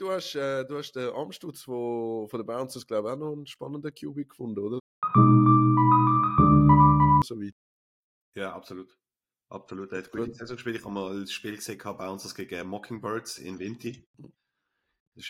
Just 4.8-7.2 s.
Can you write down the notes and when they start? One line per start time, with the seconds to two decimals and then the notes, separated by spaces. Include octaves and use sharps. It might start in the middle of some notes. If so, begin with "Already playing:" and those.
5.03 D#6
5.15 B2 G#3 D#4 D6
5.46 D6
5.77 B5
5.92 D#6
6.07 D6
6.24 D#6
6.38 D2 D3 G#3 D4 D6
6.69 B5
6.80 D6
7.00 B5